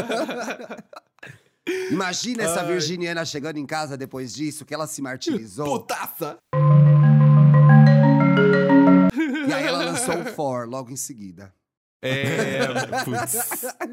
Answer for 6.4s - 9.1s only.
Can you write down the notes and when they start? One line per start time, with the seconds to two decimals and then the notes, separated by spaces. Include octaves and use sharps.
6.53 D3
6.70 F3
6.86 D3
7.03 A3
7.20 D3
7.37 F3
7.54 D3
7.69 A3
7.87 C#5
8.03 C#4
8.20 F#3
8.37 G#4
8.53 C#5
8.70 C#4
8.87 F#3